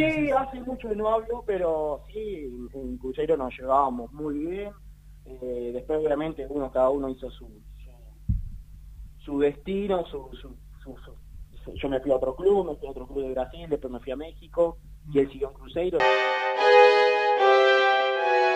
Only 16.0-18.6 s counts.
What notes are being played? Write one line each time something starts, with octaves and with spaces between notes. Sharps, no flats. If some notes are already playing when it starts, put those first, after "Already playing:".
Already playing: G4 C5 D#5 F#5 A5
G#4 B4 D#5 G#5
G4 C5 E5 G5
F#4 B4 E5 G#5